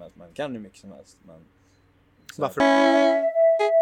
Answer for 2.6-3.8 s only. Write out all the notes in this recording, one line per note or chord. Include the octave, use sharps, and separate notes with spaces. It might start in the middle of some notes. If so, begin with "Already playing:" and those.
Already playing: C#4 E4
E5
E5
G#4